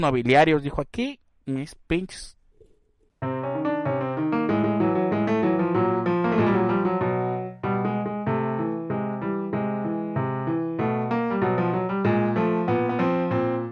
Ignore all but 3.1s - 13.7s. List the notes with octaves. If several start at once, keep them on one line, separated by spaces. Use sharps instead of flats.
C3 C4
C#4
D#3
D4
C3 C#4
C4
D#3
A#3
A2 G#3
G#3
E3 F#3
F#3
A2 G#3
A3
E3 F#3
F3
A#2 F#3
F3
A#3
A3
A#2 G#3
G3
F#3
F3 G3
F#3
B2 F#3
B2 G3
G#3
G#3
C3 A3
E3
C3 G#3
E3 G3
C3 G#3
E3
C3
E3
B2 A3
A#3
G3
B2 F#3
F3
F#3
G3
A#2 G#3
F3 A3
A#2 B3
B3
F3 C4
A#2 C4